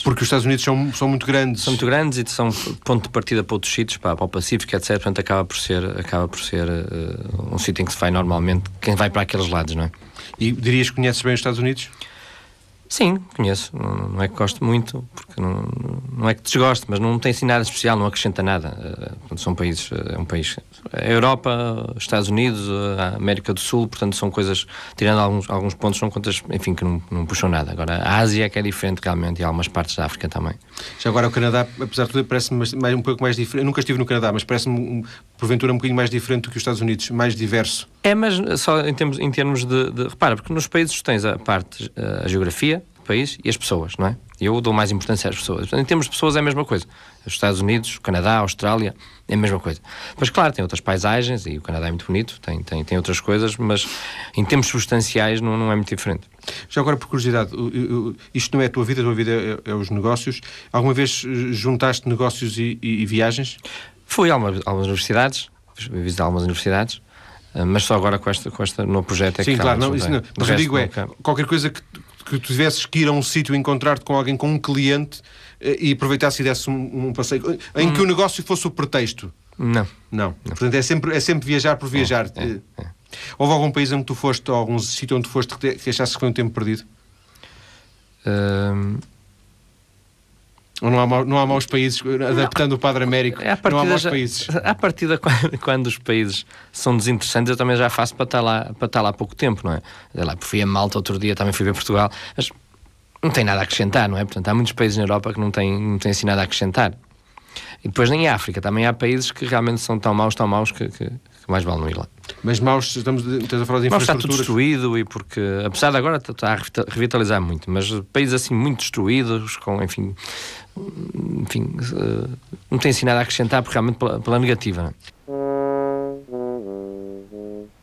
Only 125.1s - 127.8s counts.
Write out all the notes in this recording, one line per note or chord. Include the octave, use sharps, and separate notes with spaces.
C#3
B2
G2
G#2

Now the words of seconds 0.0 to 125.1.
Porque os Estados Unidos são, são muito grandes. São muito grandes e são ponto de partida para outros sítios, para, para o Pacífico, etc. Portanto, acaba por ser, acaba por ser uh, um sítio em que se vai normalmente quem vai para aqueles lados, não é? E dirias que conheces bem os Estados Unidos? Sim, conheço. Não, não, é que gosto muito, porque não, não é que desgosto, mas não tem assim nada especial, não acrescenta nada. Uh, são países, uh, é um país. A Europa, Estados Unidos, a América do Sul, portanto, são coisas, tirando alguns, alguns pontos, são contas, enfim, que não, não puxam nada. Agora, a Ásia é que é diferente realmente e algumas partes da África também. Já agora, o Canadá, apesar de tudo, parece-me mais, um pouco mais diferente. Eu nunca estive no Canadá, mas parece-me, porventura, um bocadinho mais diferente do que os Estados Unidos, mais diverso. É, mas só em termos, em termos de, de. Repara, porque nos países tens a parte, a geografia país e as pessoas, não é? Eu dou mais importância às pessoas. Em termos de pessoas é a mesma coisa. Os Estados Unidos, o Canadá, a Austrália, é a mesma coisa. Mas claro, tem outras paisagens e o Canadá é muito bonito, tem, tem, tem outras coisas, mas em termos substanciais não, não é muito diferente. Já agora, por curiosidade, isto não é a tua vida, a tua vida é, é os negócios. Alguma vez eh, juntaste negócios e, e, e viagens? Fui a algumas, algumas universidades, visitar algumas universidades, eh, mas só agora com, esta, com este novo projeto é Sim, que claro, não, isso não. Mas eu digo é, qualquer coisa que que tu tivesses que ir a um sítio encontrar-te com alguém, com um cliente eh, e aproveitasse e desse um, um passeio em hum. que o negócio fosse o pretexto? Não. Não. não. Portanto, é sempre, é sempre viajar por viajar. É, é, é. Houve algum país onde tu foste, ou algum sítio onde tu foste que, achasses que foi um tempo perdido? Hum... Não há, não há maus países, adaptando não, o Padre Américo, é não há maus países? A partir de quando, quando, os países são desinteressantes, eu também já faço para estar lá, para estar lá há pouco tempo, não é? Lá, fui a Malta outro dia, também fui ver Portugal, mas não tem nada a acrescentar, não é? Portanto, há muitos países na Europa que não têm, não têm assim nada a acrescentar. E depois nem em África, também há países que realmente são tão maus, tão maus que, que mais vale não ir lá. Mas maus, estamos, estamos a falar de infraestruturas... está tudo destruído e porque, apesar de agora está a revitalizar muito, mas países assim muito destruídos, com, enfim, enfim, uh, não tem assim nada a acrescentar porque realmente pela, pela negativa.